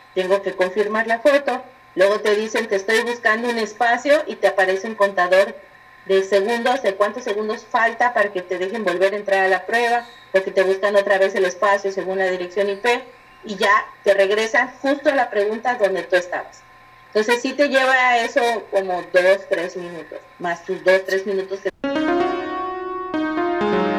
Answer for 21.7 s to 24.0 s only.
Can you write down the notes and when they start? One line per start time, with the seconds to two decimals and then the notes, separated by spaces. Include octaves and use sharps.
21.84 C#4
21.95 D#4
22.08 F4
22.20 F#4
23.14 D#4
23.37 F4
23.61 G#3
23.73 F#3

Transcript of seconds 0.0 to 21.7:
tengo que confirmar la foto, luego te dicen te estoy buscando un espacio y te aparece un contador de segundos, de cuántos segundos falta para que te dejen volver a entrar a la prueba, porque te buscan otra vez el espacio según la dirección IP y ya te regresan justo a la pregunta donde tú estabas. Entonces sí te lleva eso como dos, tres minutos, más tus dos, tres minutos que